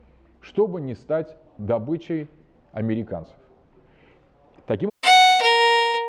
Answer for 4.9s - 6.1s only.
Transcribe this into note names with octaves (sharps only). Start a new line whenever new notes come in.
F#5
A#4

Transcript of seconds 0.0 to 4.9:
чтобы не стать добычей американцев. Таким